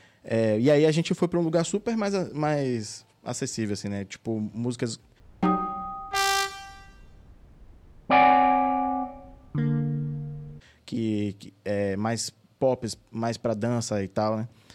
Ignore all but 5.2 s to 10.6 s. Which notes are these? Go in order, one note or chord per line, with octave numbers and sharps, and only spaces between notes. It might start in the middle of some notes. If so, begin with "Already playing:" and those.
F#3 G3 D#4 G5 D#6
G4 G5
C4 C#5 D5 F#5 G#5
D3 A#3